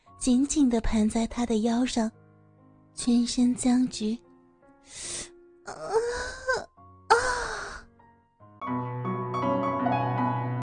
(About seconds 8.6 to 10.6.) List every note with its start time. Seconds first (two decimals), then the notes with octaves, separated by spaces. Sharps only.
8.61 C#6
8.67 B2 B5
9.04 F#3 C#6
9.34 C#6
9.42 C#4 B5
9.63 C#6
9.67 B5
9.79 B2
9.86 F#5
9.92 G#5
10.17 B2 B5